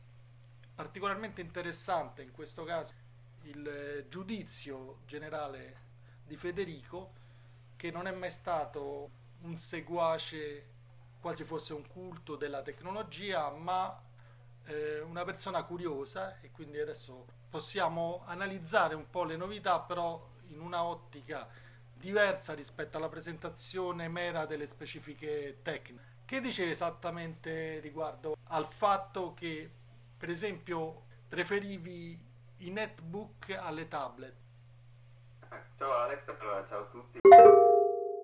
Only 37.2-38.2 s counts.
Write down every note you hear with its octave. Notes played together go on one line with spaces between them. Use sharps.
G4
F5
A#4
G#4